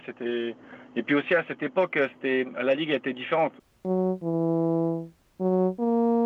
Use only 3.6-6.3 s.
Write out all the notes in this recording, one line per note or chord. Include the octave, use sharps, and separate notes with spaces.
F#3
E3
F#3
A#3